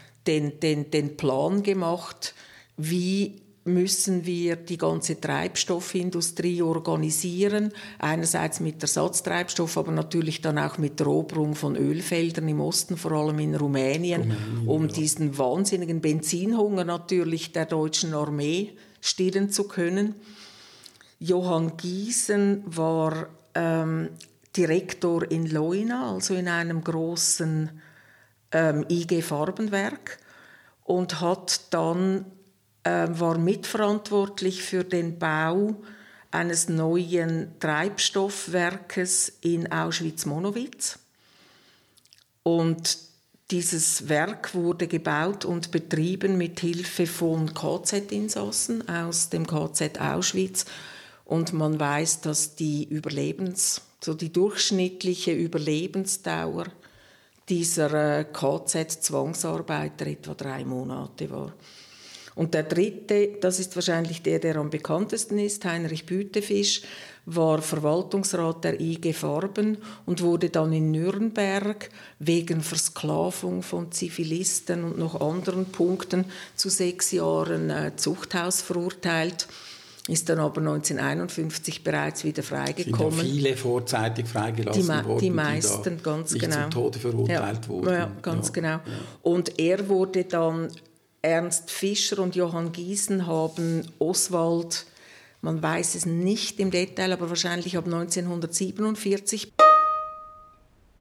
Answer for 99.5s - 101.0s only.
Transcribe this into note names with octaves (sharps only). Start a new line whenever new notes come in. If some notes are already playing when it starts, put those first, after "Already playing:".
D#5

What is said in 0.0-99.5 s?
den, den, den Plan gemacht, wie müssen wir die ganze Treibstoffindustrie organisieren. Einerseits mit Ersatztreibstoff, aber natürlich dann auch mit Eroberung von Ölfeldern im Osten, vor allem in Rumänien, Rumänien um ja. diesen wahnsinnigen Benzinhunger natürlich der deutschen Armee stillen zu können. Johann Giesen war ähm, Direktor in Leuna, also in einem großen ähm, IG Farbenwerk und hat dann war mitverantwortlich für den Bau eines neuen Treibstoffwerkes in Auschwitz-Monowitz. Und dieses Werk wurde gebaut und betrieben mit Hilfe von KZ-Insassen aus dem KZ Auschwitz. Und man weiß, dass die Überlebens, so die durchschnittliche Überlebensdauer dieser äh, KZ-Zwangsarbeiter etwa drei Monate war. Und der dritte, das ist wahrscheinlich der, der am bekanntesten ist, Heinrich Bütefisch, war Verwaltungsrat der IG Farben und wurde dann in Nürnberg wegen Versklavung von Zivilisten und noch anderen Punkten zu sechs Jahren äh, Zuchthaus verurteilt ist dann aber 1951 bereits wieder freigekommen. Sind ja viele vorzeitig freigelassen die, worden, die meisten, die ganz nicht genau. zum Tode verurteilt ja, wurden. Ja, ganz ja. genau. Und er wurde dann Ernst Fischer und Johann Giesen haben Oswald, man weiß es nicht im Detail, aber wahrscheinlich ab 1947